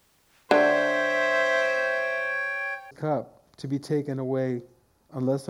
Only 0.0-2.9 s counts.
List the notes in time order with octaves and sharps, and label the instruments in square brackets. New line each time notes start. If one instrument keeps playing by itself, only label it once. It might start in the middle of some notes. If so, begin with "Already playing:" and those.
[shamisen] D3 [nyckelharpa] C5 [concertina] C#5 G5 [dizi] E5